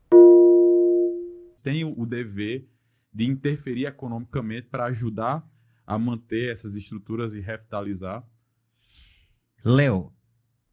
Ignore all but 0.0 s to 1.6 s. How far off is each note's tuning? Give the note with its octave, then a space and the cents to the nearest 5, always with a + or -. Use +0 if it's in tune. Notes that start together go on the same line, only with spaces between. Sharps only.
F4 +5 A#4 +0 D#5 +0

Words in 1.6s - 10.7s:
têm o, dever de interferir economicamente para ajudar a manter essas estruturas e revitalizar. Léo,